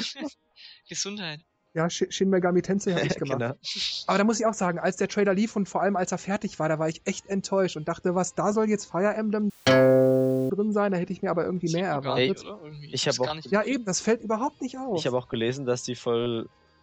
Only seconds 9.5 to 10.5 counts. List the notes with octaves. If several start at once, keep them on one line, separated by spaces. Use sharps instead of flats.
C3 C#5